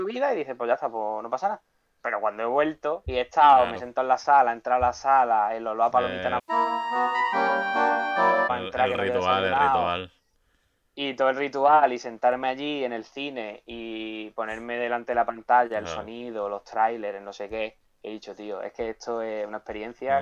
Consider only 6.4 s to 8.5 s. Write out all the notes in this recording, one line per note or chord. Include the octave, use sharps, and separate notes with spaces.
A#3 E4 A#5
B3 F#4
B5
A#5
G3 A#3 C#4 G5
A#3 D4 F#4
F#3 A#3 E4 D5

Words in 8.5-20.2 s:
más entrar, el que no ritual, el ritual. y todo el ritual y sentarme allí en el cine y ponerme delante de la pantalla, el Claro. sonido, los trailers, no sé qué, he dicho, tío, es que esto es una experiencia